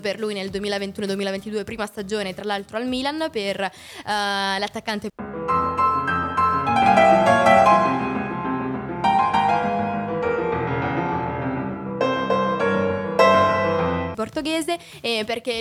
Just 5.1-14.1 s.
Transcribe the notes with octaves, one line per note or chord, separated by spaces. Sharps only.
C#2
E3
F2 C6 E6
F1
F1 C6 E6
C#3
F2 E6 G6
F1
F1 C6 E6
C#3
A#2 G#5
G5
C2 F5 G#5
C2 E5 G5
F3
A#2 C#5 F5
C2 E5 G5
C2
F3 G#5 C6
C3
C#2
C#2
F3
C3
C#2
C#2
F3
G#2 G5 A#5
G#1 G#5 C6
G#1 G5 A#5
E3 F5 G#5
G#2
G#1
G#1
E3
E2 A#4
F3
E1
C#3
E2
F3
E1
C#3
C3
C2
C2
E3
C3 C5
C2
C2 C5
E3
G2 A#4 C#5
G1
G1
E3
G2 C5 E5
G1
G1
E3
F2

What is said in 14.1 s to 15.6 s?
portoghese e perché